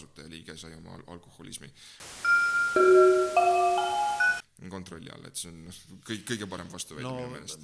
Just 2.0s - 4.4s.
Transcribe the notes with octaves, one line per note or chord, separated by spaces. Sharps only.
F6
F#4
F5
G#5
F#6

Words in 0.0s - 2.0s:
asutaja liige sai oma alkoholismi